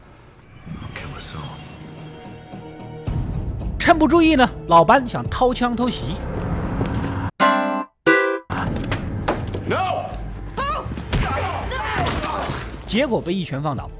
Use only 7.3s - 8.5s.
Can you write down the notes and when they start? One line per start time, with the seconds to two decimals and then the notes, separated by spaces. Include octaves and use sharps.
7.40 G3 G#3 C4 D4 D5 E5
8.06 E4 G4 B4 C5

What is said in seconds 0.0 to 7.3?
趁不注意呢，老班想掏枪偷袭